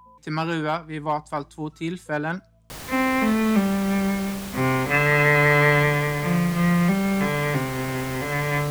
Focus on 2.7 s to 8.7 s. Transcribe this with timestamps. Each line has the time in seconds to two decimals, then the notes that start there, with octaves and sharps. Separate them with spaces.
2.89 C4
3.22 A3
3.55 G3
4.55 C3
4.89 D3
6.22 F3
6.54 F3
6.88 G3
7.21 D3
7.54 C3
8.21 D3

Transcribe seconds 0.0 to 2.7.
till Marua vid vart fall två tillfällen.